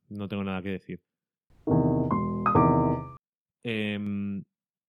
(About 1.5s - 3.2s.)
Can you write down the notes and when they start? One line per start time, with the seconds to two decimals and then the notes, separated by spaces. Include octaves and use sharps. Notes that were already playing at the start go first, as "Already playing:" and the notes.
1.67 E2 C3 D#3
2.11 E1 C6
2.46 D#6
2.55 E2 C3 D#3 D6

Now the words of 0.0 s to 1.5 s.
No tengo nada que decir.